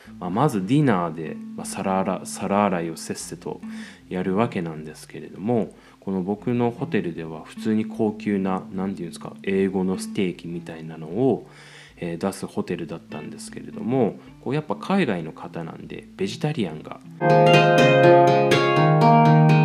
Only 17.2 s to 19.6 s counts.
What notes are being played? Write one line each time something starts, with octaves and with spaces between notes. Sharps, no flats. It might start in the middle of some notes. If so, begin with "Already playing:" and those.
Already playing: D#3 F3 A#3 G#4 C5
G#3
F5
G#3 C5 D#5
C#3 C5 D#5
F3
G#3
G#3 C#5 F5
D#3
A#3
D#3
G#3